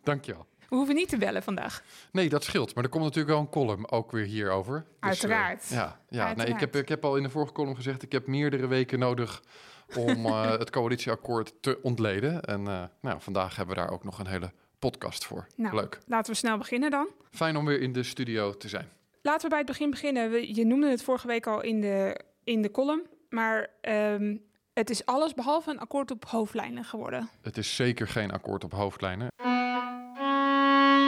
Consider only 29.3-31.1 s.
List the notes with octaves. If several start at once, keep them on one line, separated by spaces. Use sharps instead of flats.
B3
C#4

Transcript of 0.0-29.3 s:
Dankjewel. We hoeven niet te bellen vandaag. Nee, dat scheelt. Maar er komt natuurlijk wel een column ook weer hierover. Dus, Uiteraard. Uh, ja, ja Uiteraard. Nee, ik, heb, ik heb al in de vorige column gezegd, ik heb meerdere weken nodig om uh, het coalitieakkoord te ontleden. En nou, vandaag hebben we daar ook nog een hele podcast voor. Nou, Leuk. Laten we snel beginnen dan. Fijn om weer in de studio te zijn. Laten we bij het begin beginnen. Je noemde het vorige week al in de, in de column. Maar um, het is alles behalve een akkoord op hoofdlijnen geworden. Het is zeker geen akkoord op hoofdlijnen.